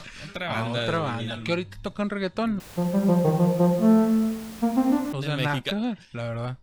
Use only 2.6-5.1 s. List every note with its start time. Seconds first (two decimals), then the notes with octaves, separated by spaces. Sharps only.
2.77 F3
2.93 G3
3.08 F3
3.24 D#3
3.39 F3
3.59 F3
3.80 A3
4.62 A#3
4.76 C4
4.92 D4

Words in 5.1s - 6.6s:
O sea, nada México. que ver, la verdad.